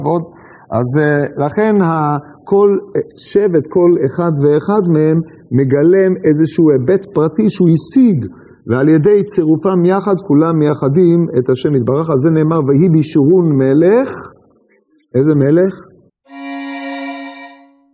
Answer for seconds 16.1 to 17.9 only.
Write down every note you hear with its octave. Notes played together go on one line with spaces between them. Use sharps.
C#4 F5 A#5 B5 A#6 D7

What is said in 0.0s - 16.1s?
ועוד. אז אה, לכן כל אה, שבט, כל אחד ואחד מהם מגלם איזשהו היבט פרטי שהוא השיג ועל ידי צירופם יחד, כולם מייחדים את השם יתברך. על זה נאמר, ויהי בישורון מלך. איזה מלך?